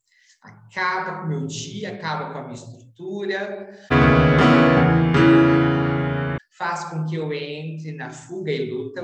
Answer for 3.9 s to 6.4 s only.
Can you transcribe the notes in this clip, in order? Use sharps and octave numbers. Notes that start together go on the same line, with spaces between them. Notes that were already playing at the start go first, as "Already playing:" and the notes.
Already playing: D#2 C#3 E3 B3 E4
D#2
C#3 E3 B3 E4
E2
C#3 E3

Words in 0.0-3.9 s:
Acaba com o meu dia, acaba com a minha estrutura,